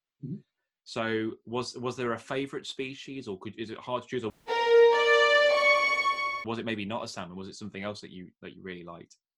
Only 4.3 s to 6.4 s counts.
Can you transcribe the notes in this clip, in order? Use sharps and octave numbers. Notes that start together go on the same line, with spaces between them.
A#4
D5
C#6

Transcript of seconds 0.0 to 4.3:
Mm-hmm. So was was there a favourite species, or could, is it hard to choose, or